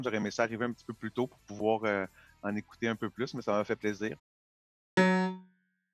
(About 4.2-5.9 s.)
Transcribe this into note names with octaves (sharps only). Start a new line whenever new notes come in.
F#3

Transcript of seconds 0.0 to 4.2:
J'aurais aimé ça arriver un petit peu plus tôt pour pouvoir en écouter un peu plus, mais ça m'a fait plaisir.